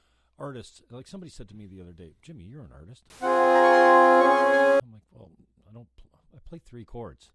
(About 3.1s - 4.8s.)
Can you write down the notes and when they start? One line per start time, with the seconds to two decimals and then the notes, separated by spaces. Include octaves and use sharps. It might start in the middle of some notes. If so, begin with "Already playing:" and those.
3.22 C4 F4 G#4 F#5
3.55 A#5
3.63 C#6
3.71 C6
4.19 C#4 C#6
4.23 G#4
4.30 C#6
4.36 C6
4.52 G#5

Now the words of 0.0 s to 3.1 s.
artists. Like somebody said to me the other day, Jimmy, you're an artist.